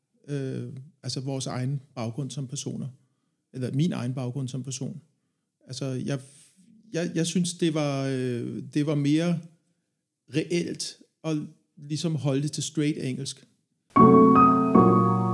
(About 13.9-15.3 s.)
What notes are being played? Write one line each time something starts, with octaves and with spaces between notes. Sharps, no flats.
C3 F#3 A3 C#6
D#6
A#2 F#3 A#3 C#6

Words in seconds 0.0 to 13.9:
øh, altså vores egen baggrund som personer. Eller min egen baggrund som person. Altså, jeg, jeg, jeg synes, det var, øh, det var mere reelt at ligesom holde det til straight engelsk,